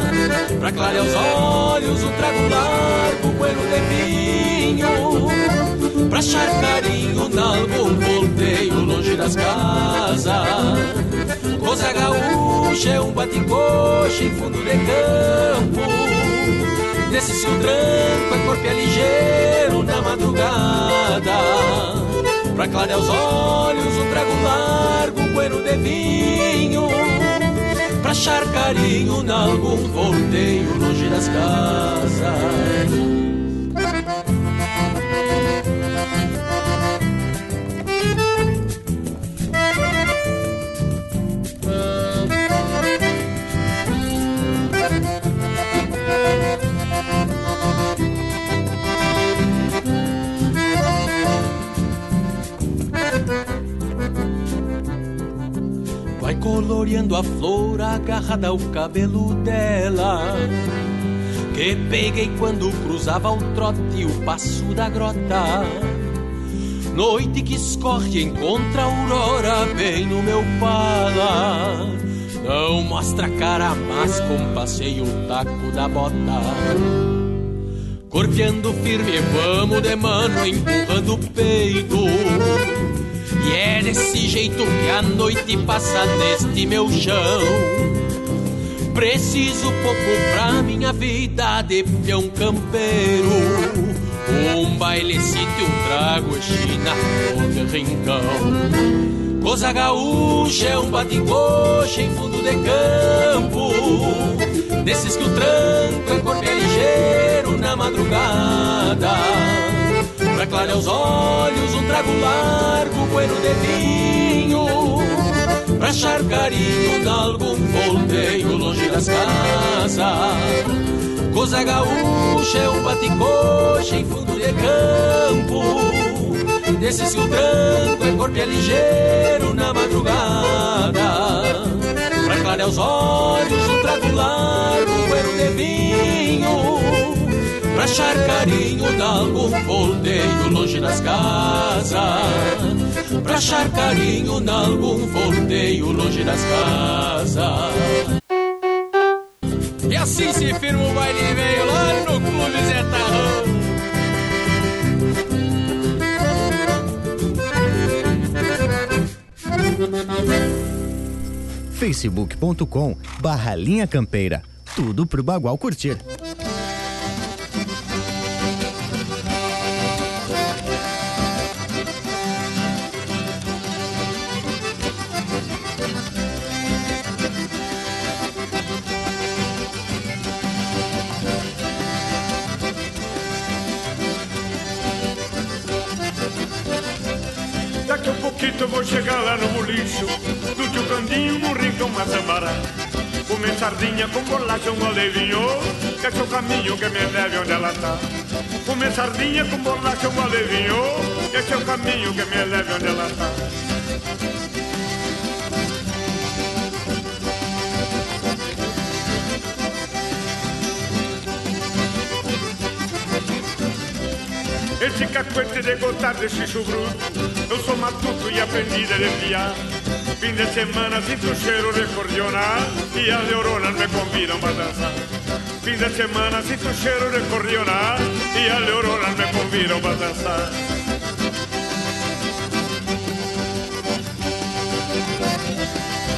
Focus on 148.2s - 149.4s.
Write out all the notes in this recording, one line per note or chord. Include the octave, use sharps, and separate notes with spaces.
F#4
F#4
G4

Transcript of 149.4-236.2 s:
E assim se firma o baile veio lá no Clube Zé facebook.com barra linha campeira. Tudo pro Bagual curtir. Chegar lá no bolicho Do tio Candinho no rincão Mazambará Comer sardinha com bolacha, um alevinho Que é seu caminho que me leve onde ela tá. Comer sardinha com bolacha, um alevinho Que é seu caminho que me leve onde ela tá Esse cacuete de gostar de xixo bruto Eu sou matuto e aprendi a desviar Fim de semana sinto cheiro de cordiona E as neuronas me convidam para dançar. Fim de semana sinto cheiro de cordiona E as neuronas me convidam para dançar.